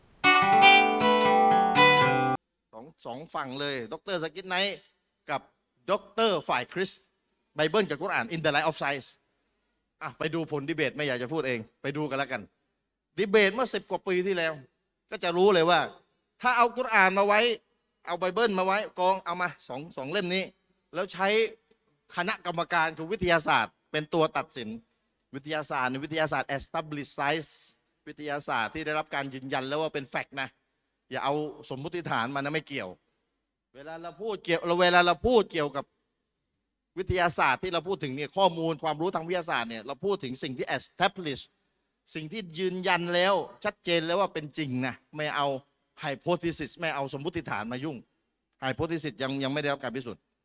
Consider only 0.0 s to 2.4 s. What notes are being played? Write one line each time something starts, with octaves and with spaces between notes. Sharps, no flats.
D4 F#4
G3
A3
B3 G4
A3 B4
G3
F#3
D3 B4
C3